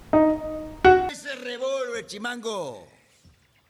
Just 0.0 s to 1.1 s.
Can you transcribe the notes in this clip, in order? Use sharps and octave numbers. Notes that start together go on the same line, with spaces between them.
D#4
F#4